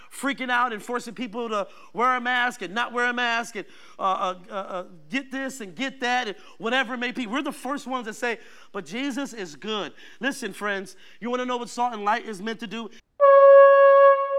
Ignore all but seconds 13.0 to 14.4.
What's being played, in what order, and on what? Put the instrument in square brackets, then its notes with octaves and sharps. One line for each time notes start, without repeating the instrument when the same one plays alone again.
[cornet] C#5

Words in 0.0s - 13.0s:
freaking out and forcing people to wear a mask and not wear a mask and uh, uh, uh, uh, get this and get that and whatever it may be. We're the first ones that say, but Jesus is good. Listen, friends, you want to know what salt and light is meant to do?